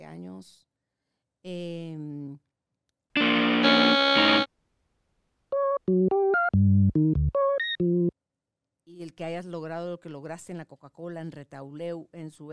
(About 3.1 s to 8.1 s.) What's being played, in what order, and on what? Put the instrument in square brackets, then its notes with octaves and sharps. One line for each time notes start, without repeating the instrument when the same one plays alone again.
[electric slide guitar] A#3 D4
[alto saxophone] C#4
[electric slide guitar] A2 D#4
[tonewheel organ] C#5
F#3
G4
F5
G2
D#3
D2
C#5
A#6
F3